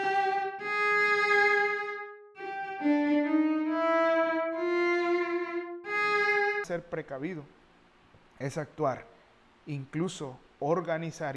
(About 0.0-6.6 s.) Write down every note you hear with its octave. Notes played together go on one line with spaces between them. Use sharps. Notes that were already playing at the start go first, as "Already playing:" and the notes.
Already playing: G4
G#4
G4
D4
D#4
E4
F4
G#4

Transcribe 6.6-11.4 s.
ser precavido, es actuar, incluso organizar